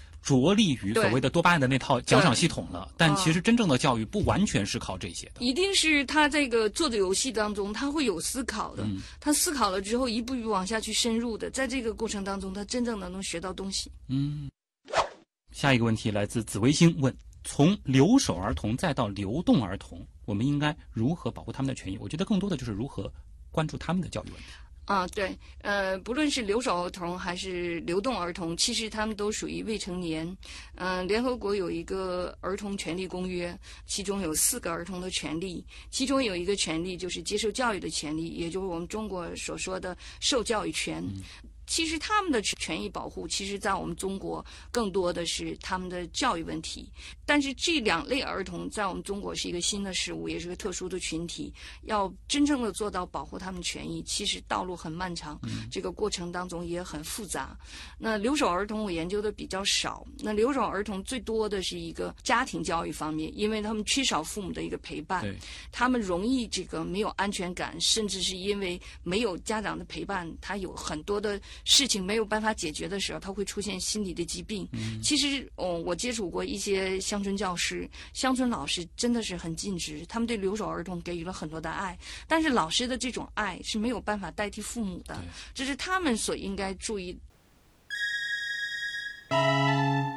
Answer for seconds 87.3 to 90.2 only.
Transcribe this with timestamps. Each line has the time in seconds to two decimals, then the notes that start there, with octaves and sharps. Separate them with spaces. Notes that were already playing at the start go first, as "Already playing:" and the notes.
87.90 G#6 A#6
89.31 C#3 E5 A#5 B5
89.68 A5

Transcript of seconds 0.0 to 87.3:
着力于所谓的多巴胺的那套奖赏系统了，但其实真正的教育不完全是靠这些的。一定是他这个做的游戏当中，他会有思考的，嗯、他思考了之后一步一步往下去深入的，在这个过程当中，他真正的能学到东西。嗯。下一个问题来自紫微星问：从留守儿童再到流动儿童，我们应该如何保护他们的权益？我觉得更多的就是如何关注他们的教育问题。啊，对，呃，不论是留守儿童还是流动儿童，其实他们都属于未成年。嗯、呃，联合国有一个儿童权利公约，其中有四个儿童的权利，其中有一个权利就是接受教育的权利，也就是我们中国所说的受教育权。嗯其实他们的权益保护，其实在我们中国更多的是他们的教育问题。但是这两类儿童在我们中国是一个新的事物，也是个特殊的群体。要真正的做到保护他们权益，其实道路很漫长，这个过程当中也很复杂。那留守儿童我研究的比较少。那留守儿童最多的是一个家庭教育方面，因为他们缺少父母的一个陪伴，他们容易这个没有安全感，甚至是因为没有家长的陪伴，他有很多的事情没有办法解决的时候，他会出现心理的疾病。其实，哦，我接触过一些。乡村教师、乡村老师真的是很尽职，他们对留守儿童给予了很多的爱。但是老师的这种爱是没有办法代替父母的，这是他们所应该注意。